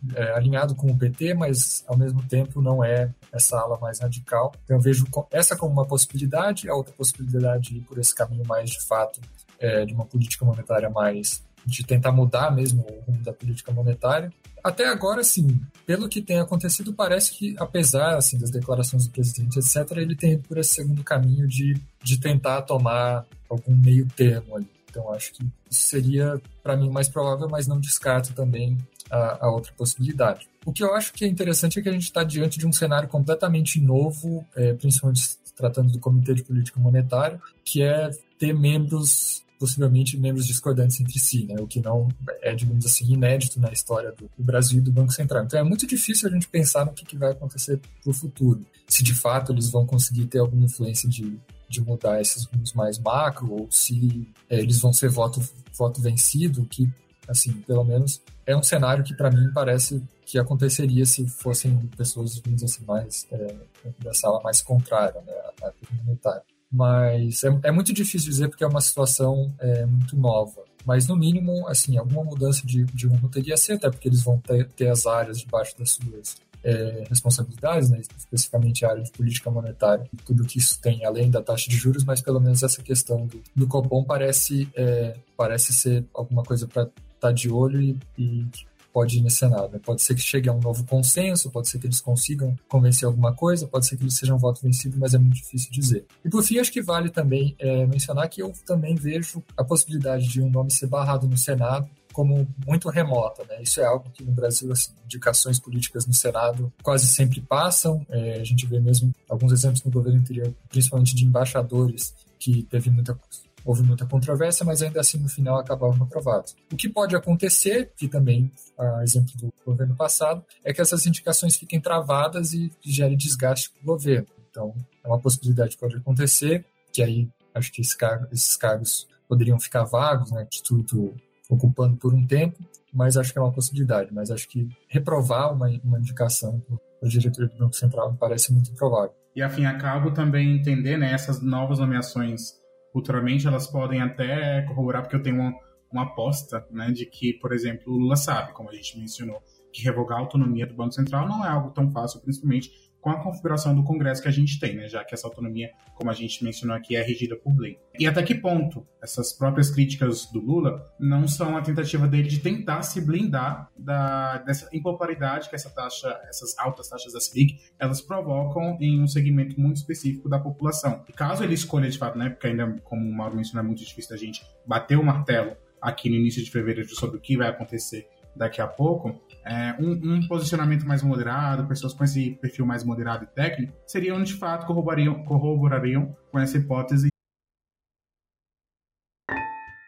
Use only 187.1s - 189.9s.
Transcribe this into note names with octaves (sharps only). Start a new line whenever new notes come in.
A5 A6 A#6 D#7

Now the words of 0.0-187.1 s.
é, alinhado com o PT, mas ao mesmo tempo não é essa ala mais radical. Então eu vejo essa como uma possibilidade, a outra possibilidade de ir por esse caminho mais de fato é, de uma política monetária mais de tentar mudar mesmo o rumo da política monetária. Até agora, sim, pelo que tem acontecido, parece que, apesar assim, das declarações do presidente, etc., ele tem ido por esse segundo caminho de, de tentar tomar algum meio termo ali. Então, acho que isso seria, para mim, mais provável, mas não descarto também a, a, outra possibilidade. O que eu acho que é interessante é que a gente está diante de um cenário completamente novo, é, principalmente tratando do Comitê de Política Monetária, que é ter membros possivelmente membros discordantes entre si, né? o que não é, digamos assim, inédito na história do, Brasil e do Banco Central. Então é muito difícil a gente pensar no que, que vai acontecer para o futuro. Se de fato eles vão conseguir ter alguma influência de, de mudar esses rumos mais macro, ou se é, eles vão ser voto, voto vencido, que, assim, pelo menos é um cenário que para mim parece que aconteceria se fossem pessoas, digamos assim, mais é, da sala mais contrária né, à monetária. Mas é, é, muito difícil dizer porque é uma situação é, muito nova. Mas, no mínimo, assim, alguma mudança de, de rumo teria ser, até porque eles vão ter, ter as áreas debaixo das suas é, responsabilidades, né, especificamente a área de política monetária, tudo que isso tem além da taxa de juros, mas pelo menos essa questão do, do Copom parece, é, parece ser alguma coisa para estar tá de olho e, e pode ir nesse cenário. Né? Pode ser que chegue a um novo consenso, pode ser que eles consigam convencer alguma coisa, pode ser que eles sejam voto vencido, mas é muito difícil dizer. E por fim, acho que vale também é, mencionar que eu também vejo a possibilidade de um nome ser barrado no Senado como muito remota, né? Isso é algo que no Brasil, assim, indicações políticas no Senado quase sempre passam. É, a gente vê mesmo alguns exemplos no governo anterior, principalmente de embaixadores que teve muita houve muita controvérsia, mas ainda assim no final acabaram aprovados. O que pode acontecer, que também, a exemplo do governo passado, é que essas indicações fiquem travadas e gerem desgaste para o governo. Então, é uma possibilidade que pode acontecer, que aí acho que esse cargo, esses cargos poderiam ficar vagos, né, tudo ocupando por um tempo, mas acho que é uma possibilidade. Mas acho que reprovar uma, uma indicação para o diretor do Banco Central me parece muito improvável. E, afim, acabo também entender né, essas novas nomeações futuramente elas podem até corroborar, porque eu tenho uma, uma aposta né, de que, por exemplo, o Lula sabe, como a gente mencionou, que revogar a autonomia do Banco Central não é algo tão fácil, principalmente com a configuração do Congresso que a gente tem, né? já que essa autonomia, como a gente mencionou aqui, é regida por lei. E até que ponto essas próprias críticas do Lula não são a tentativa dele de tentar se blindar da, dessa impopularidade que essa taxa, essas altas taxas da Selic, elas provocam em um segmento muito específico da população. E caso ele escolha de fato, né, porque ainda, como o Mauro mencionou, é muito difícil da gente bater o martelo aqui no início de fevereiro sobre o que vai acontecer daqui a pouco, é, um, um, posicionamento mais moderado, pessoas com esse perfil mais moderado e técnico, seriam de fato corroborariam, corroborariam com essa hipótese